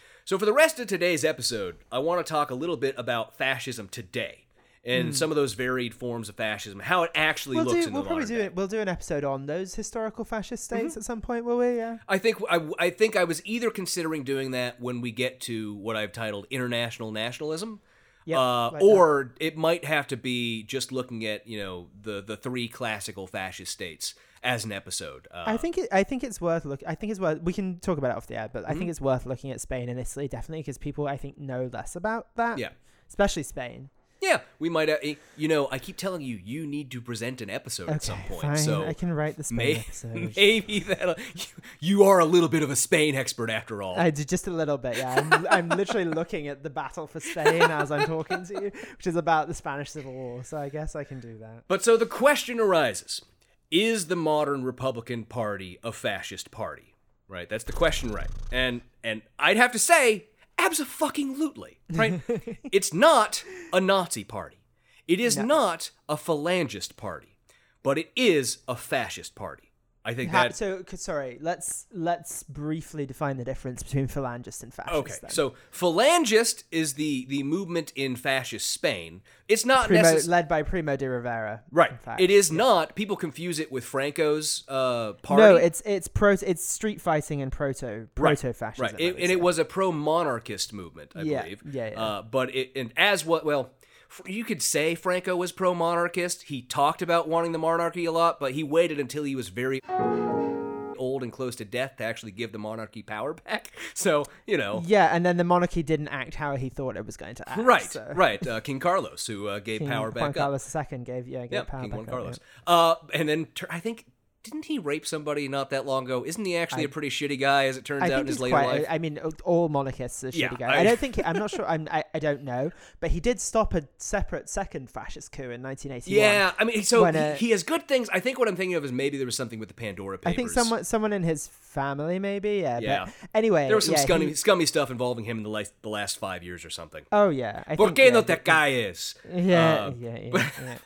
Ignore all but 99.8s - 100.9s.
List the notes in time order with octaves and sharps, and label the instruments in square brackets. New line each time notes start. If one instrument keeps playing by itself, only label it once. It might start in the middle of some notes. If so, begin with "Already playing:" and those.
[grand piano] F#4
[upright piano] A#2 F3 A#3 F4 B4 [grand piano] G#4
[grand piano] G#4
[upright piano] G#3 C#4 G#4 D#5 [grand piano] A#4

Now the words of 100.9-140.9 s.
old and close to death to actually give the monarchy power back. So you know, Yeah, and then the monarchy didn't act how he thought it was going to act. right, so. right. Uh, King Carlos, who uh, gave King power Juan back up. Carlos II gave yeah gave Yeah, power King back Juan up, Carlos. yeah. Uh, and then I think didn't he rape somebody not that long ago? Isn't he actually a I- pretty shitty guy, as it turns out in his later quite. life? I mean, all monarchists are shitty guys. I- I, don't think. I'm not sure. I'm, I I don't know, but he did stop a separate second fascist coup in 1981. yeah, I mean, so when, uh, he has good things. I think what I'm thinking of is maybe there was something with the Pandora Papers. I think someone someone in his family maybe. Yeah. Yeah. Anyway, there was some yeah, scummy, he- scummy stuff involving him in the last, the last five years or something. oh yeah. I Por think, qué yeah, no but- te calles? Yeah, Uh, yeah, yeah. yeah.